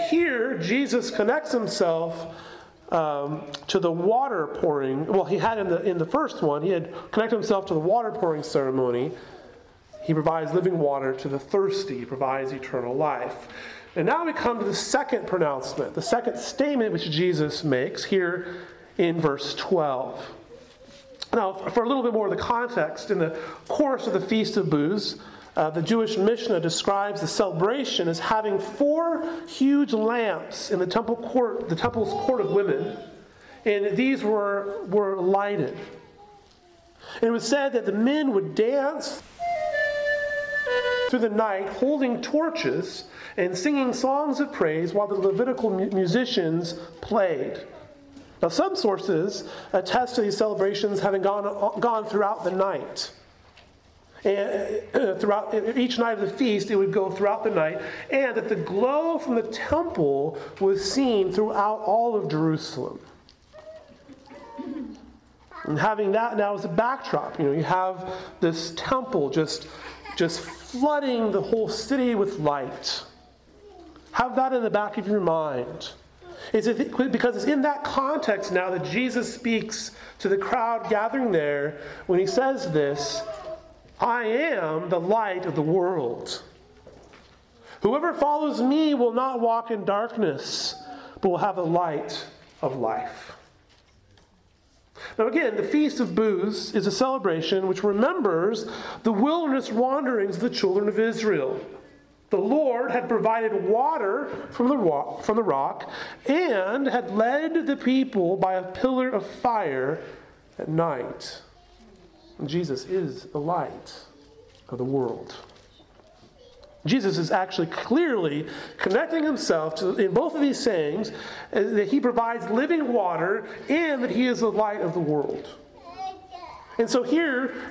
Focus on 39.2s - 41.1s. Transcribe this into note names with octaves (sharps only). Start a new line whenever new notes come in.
F5
D#5
D5
D5
D5
B4
B4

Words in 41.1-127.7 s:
through the night holding torches and singing songs of praise while the Levitical musicians played. Now, some sources attest to these celebrations having gone, gone throughout the night. And uh, throughout each night of the feast, it would go throughout the night, and that the glow from the temple was seen throughout all of Jerusalem. And having that now as a backdrop, you know, you have this temple just, just flooding the whole city with light. Have that in the back of your mind. Is it because it's in that context now that Jesus speaks to the crowd gathering there when he says this I am the light of the world. Whoever follows me will not walk in darkness, but will have the light of life. Now, again, the Feast of Booths is a celebration which remembers the wilderness wanderings of the children of Israel. The Lord had provided water from the, rock, from the rock and had led the people by a pillar of fire at night. Jesus is the light of the world. Jesus is actually clearly connecting himself to, in both of these sayings, uh, that he provides living water and that he is the light of the world. And so here